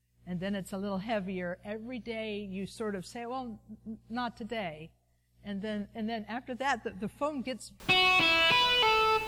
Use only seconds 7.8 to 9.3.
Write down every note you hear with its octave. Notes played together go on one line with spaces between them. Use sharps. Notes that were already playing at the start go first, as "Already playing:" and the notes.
F#4
E4
B4
A4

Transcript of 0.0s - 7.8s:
and then it's a little heavier. Every day you sort of say, well, not today. And then, and then after that, the, the phone gets